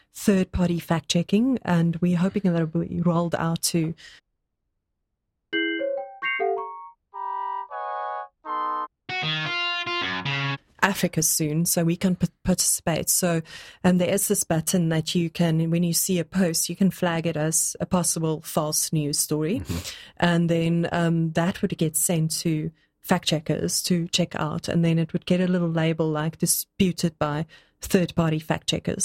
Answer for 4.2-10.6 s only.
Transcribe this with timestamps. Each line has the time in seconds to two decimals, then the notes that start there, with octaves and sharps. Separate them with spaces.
5.53 E4 G#4 G6 C7 F#7
5.79 C5 C#5
5.97 G5
6.22 C#6 G6 A#6 C7 C#7 F7
6.39 G4 A4 F5 F#5
6.57 A#5 C#6
7.15 G4 A#5 B5
7.71 B4 C#5 D#5 F#5 G#5
8.46 B3 D#4 A4 C6
9.09 F#4
9.23 D#3
9.46 F4
9.87 F4
10.02 F#2
10.25 C#3